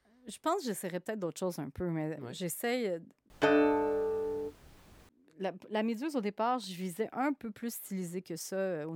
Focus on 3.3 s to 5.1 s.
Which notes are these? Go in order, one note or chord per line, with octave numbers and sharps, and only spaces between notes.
G2 D4 A4 D#5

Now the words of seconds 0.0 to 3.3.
Je pense que j'essaierais peut-être d'autres choses un peu, mais Ouais. j'essaye. euh,